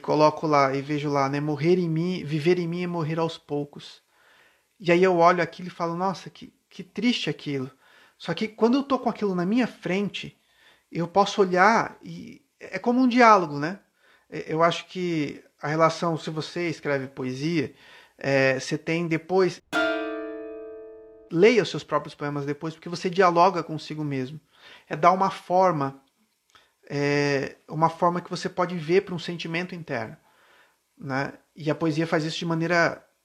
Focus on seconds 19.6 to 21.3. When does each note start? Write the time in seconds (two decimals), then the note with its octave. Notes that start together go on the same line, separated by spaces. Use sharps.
19.73 D#4 E4 A4 D5 F5